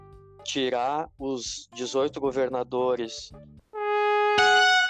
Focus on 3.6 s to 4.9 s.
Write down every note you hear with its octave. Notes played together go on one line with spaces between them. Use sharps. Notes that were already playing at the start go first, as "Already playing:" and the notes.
G#4
F#5 F#6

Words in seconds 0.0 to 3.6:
tirar os 18 governadores